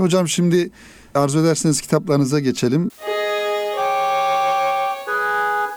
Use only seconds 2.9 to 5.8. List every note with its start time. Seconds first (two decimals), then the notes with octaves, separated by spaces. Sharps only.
3.01 G#4 D#5
3.77 C#5 G5 D6
5.07 G#4 B4 G#5